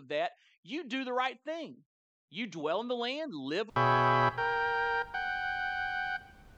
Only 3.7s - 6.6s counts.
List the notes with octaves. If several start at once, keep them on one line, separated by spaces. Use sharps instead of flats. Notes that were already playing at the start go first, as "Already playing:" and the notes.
B2 G#4 C#5 E5 G5 B5
A#4 G5
F#5 G5